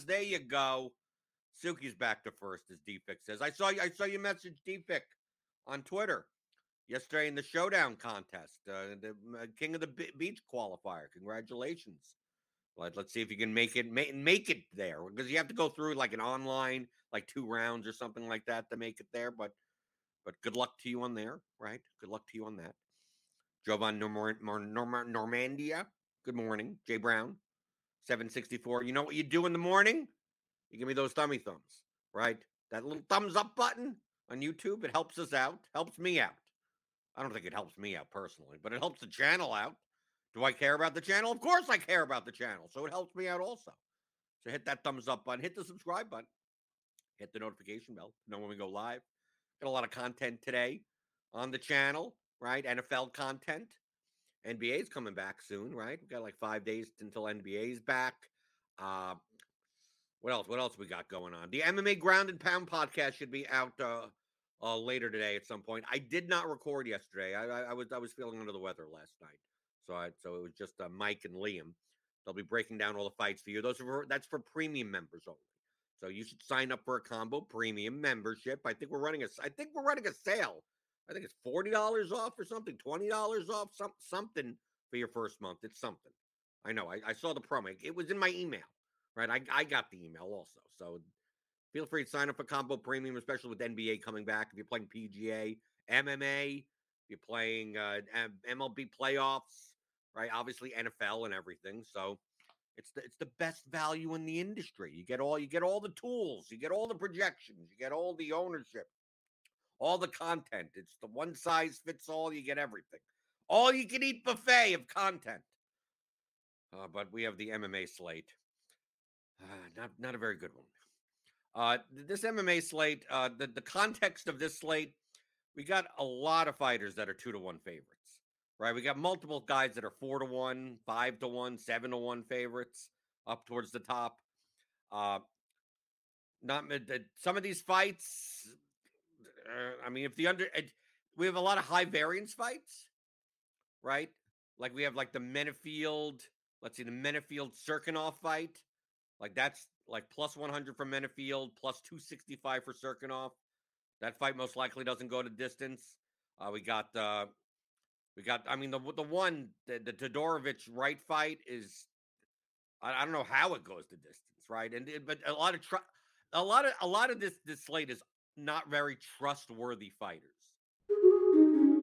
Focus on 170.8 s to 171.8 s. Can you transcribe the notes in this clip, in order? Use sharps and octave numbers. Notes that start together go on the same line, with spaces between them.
G#4
F#4
G#4
D#4
C#4